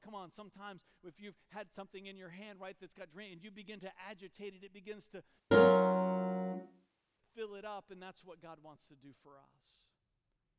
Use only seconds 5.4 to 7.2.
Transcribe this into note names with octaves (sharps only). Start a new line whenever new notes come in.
F#3 C#4 F4 A#4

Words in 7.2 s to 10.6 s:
fill it up, and that's what God wants to do for us.